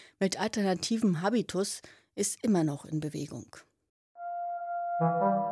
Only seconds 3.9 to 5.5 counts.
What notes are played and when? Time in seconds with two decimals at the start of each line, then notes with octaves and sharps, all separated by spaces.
4.18 F5
4.60 F5
5.00 E3
5.21 G3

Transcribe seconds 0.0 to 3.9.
mit alternativem Habitus ist immer noch in Bewegung.